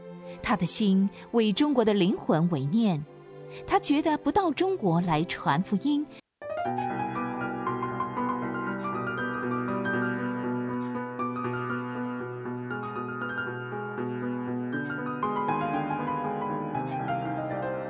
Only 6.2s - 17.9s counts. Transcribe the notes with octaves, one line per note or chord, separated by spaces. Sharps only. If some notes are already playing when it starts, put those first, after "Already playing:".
D5
D#5
F5
B2 G5
G#5
G5
C2
G#5
B3 D6
C2 F6
B2 C6
C6
C2
C6
B3 B5
C6
C2
F6
G3 F6
D6
B2 D#6
F6
B3 G6
D#6
B2
D6
G3 D#6
G6
B2
F6
B3
B2
B3
B3
B2 D6
D#6
B2
F6
B3 F6
B3
B2
B2
G#3 F6
D#6
B2 D#6
F6
B3 F6
G6
F6
B2
G#3
B2
B3
B2
D3 G6
F6
B3
D#6
G#3 C6
B5
D#2 G#5
F5
D3 G5
G#5
B3
B5
G#3 G#5
B5
D#2
C3 G#5
G5
C2
F5
D#3 F5
D#5
C2 D5
C5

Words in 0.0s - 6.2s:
他的心为中国的灵魂为念，他觉得不到中国来传福音，